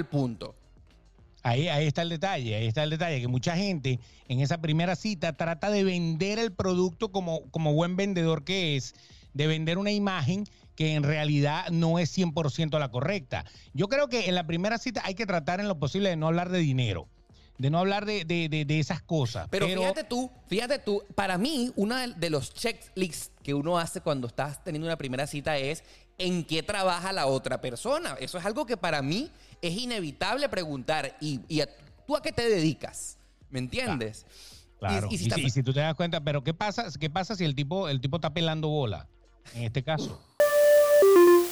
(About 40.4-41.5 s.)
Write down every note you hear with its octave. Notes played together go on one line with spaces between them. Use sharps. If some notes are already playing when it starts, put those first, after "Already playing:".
Already playing: D5
G4
F4
F4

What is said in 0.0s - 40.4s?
el punto? Ahí, ahí está el detalle, ahí está el detalle, que mucha gente en esa primera cita trata de vender el producto como, como buen vendedor que es, de vender una imagen que en realidad no es 100% la correcta. Yo creo que en la primera cita hay que tratar en lo posible de no hablar de dinero de no hablar de, esas cosas. Pero, fíjate tú, fíjate tú, para mí, uno de los checklists que uno hace cuando estás teniendo una primera cita es en qué trabaja la otra persona. Eso es algo que para mí es inevitable preguntar. ¿Y, tú a qué te dedicas? ¿Me entiendes? Claro. Y, si, tú te das cuenta, pero ¿qué pasa, qué pasa si el tipo, el tipo está pelando bola? En este caso.